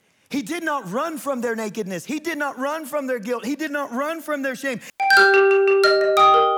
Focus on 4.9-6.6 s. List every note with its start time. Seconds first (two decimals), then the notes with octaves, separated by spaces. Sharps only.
5.00 G5
5.10 G6
5.17 G4 F6
5.34 G4
5.51 G4
5.68 G4
5.84 D#5 F6
6.01 D#5
6.17 G5 D#6
6.34 A#4